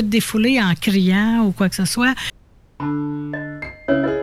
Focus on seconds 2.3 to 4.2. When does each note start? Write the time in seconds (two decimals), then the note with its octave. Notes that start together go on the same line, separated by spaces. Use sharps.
2.80 D3 A5 B5
3.33 D#5
3.62 C7
3.88 C#3 E4 B4 C#5
4.03 E4 G#4 B4 D#5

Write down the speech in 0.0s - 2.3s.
te défouler en criant ou quoi que ce soit.